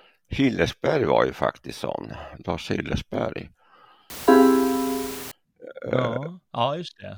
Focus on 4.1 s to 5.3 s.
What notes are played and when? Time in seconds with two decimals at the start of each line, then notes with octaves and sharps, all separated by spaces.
4.28 C4 E4 G4 G#4 F5 B5